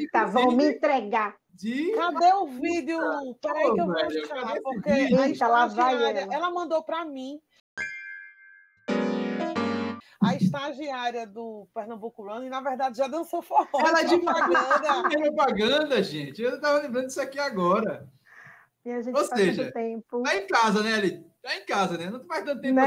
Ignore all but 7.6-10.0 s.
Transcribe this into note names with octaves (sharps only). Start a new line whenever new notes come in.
G6 G#6 C7 D7
F#3 G#3 B3 C#4 A#4 D5
E4 D#5 F5
G2 G#3 A#3 C#4 D6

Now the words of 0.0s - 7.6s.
Eita, vão me entregar. De... Cadê o vídeo? Peraí que eu vou mostrar, porque a estagiária, ela mandou para mim